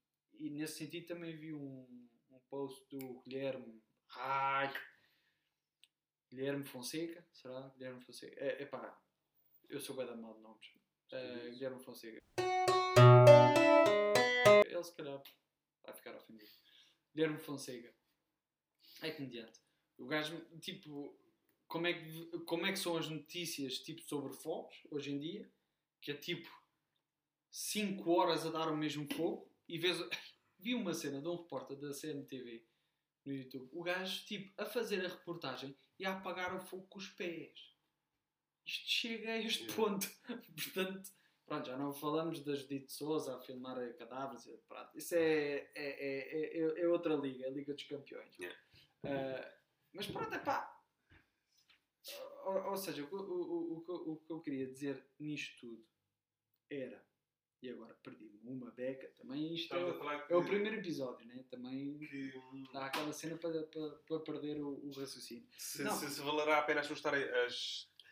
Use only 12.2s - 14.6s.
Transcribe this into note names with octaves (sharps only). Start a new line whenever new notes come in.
F#4
F#4
B2
D4
E4
G#3
B3
G#3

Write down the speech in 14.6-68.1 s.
Ele se calhar vai ficar ofendido. Guilherme Fonseca. É comediante. O gajo, tipo, como é, que, como é que são as notícias tipo, sobre fogos hoje em dia? Que é tipo 5 horas a dar o mesmo fogo e vês. Vi uma cena de um repórter da CMTV no YouTube. O gajo, tipo, a fazer a reportagem e a apagar o fogo com os pés. Isto chega a este Yeah. ponto. Portanto, Pronto, já não falamos da Judite Souza a filmar cadáveres. e- Pronto, isso é, é, é, é, é outra liga, é a Liga dos Campeões. Yeah. Ah, mas pronto, é pá. Ou, ou seja, o, que- o, o, o, que eu- o que eu queria dizer nisto tudo era, e agora perdi-me uma beca, também isto é, é o primeiro episódio, né? também que dá aquela cena para, para, para perder o, o raciocínio. se, Não. se, se valerá a pena estarem as